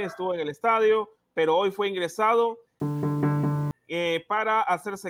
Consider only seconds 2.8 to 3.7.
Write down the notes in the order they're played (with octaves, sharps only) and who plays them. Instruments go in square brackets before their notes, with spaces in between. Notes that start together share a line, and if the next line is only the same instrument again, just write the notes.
[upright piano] D3
D3
D3
D3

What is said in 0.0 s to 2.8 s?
estuvo en el estadio, pero hoy fue ingresado